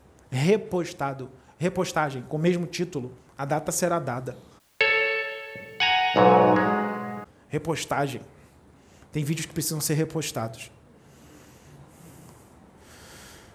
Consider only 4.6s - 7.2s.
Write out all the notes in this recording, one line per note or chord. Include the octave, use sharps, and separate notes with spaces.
A4 C#5
F#5 G#5 A#5
B1 G#2 F#3
G#3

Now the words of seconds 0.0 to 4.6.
Repostado. Repostagem, com o mesmo título. A data será dada.